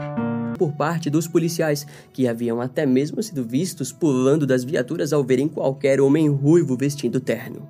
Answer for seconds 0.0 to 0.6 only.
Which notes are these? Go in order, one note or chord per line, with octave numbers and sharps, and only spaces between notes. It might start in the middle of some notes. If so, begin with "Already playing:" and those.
Already playing: D3 D4
A#2 A#3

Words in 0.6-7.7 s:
por parte dos policiais, que haviam até mesmo sido vistos pulando das viaturas ao verem qualquer homem ruivo vestindo terno.